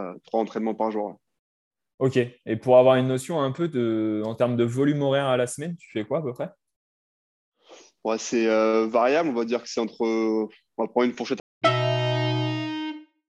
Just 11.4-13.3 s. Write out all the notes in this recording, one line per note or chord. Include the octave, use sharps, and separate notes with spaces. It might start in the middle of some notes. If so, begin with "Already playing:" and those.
B2 D#4 D#5 E5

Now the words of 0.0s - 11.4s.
trois entraînements par jour. Ok. Et pour avoir une notion un peu de, en termes de volume horaire à la semaine, tu fais quoi à peu près? Ouais, c'est euh, variable, on va dire que c'est entre, on va prendre une fourchette